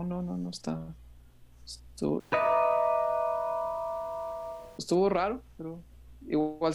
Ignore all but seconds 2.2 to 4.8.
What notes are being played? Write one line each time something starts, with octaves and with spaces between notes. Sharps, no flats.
B4 D#5 E5 A#5 D6